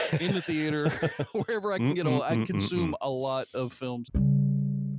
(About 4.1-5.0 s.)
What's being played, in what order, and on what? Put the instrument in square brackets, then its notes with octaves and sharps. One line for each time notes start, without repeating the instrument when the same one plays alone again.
[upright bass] C#3 G3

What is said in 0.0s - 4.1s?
in the theater, wherever I can get. A, I consume a lot of films.